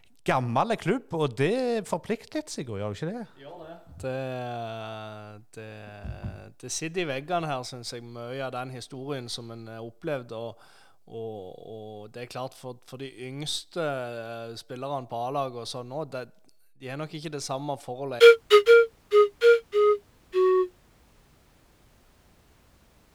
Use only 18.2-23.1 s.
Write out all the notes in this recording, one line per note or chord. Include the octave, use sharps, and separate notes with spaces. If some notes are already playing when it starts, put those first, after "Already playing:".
A#4
G#4
A#4
G#4
A#4
G#4
F#4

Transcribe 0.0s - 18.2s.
gammel klubb, og det forplikter Sigurd, gjør det ikke det? Det. Det, det, sitter i veggene her, syns jeg, mye av den historien som en har opplevd. Og, og, og, det er klart, for, for de yngste spillerne på A-laget og sånn nå, de har nok ikke det samme forholdet.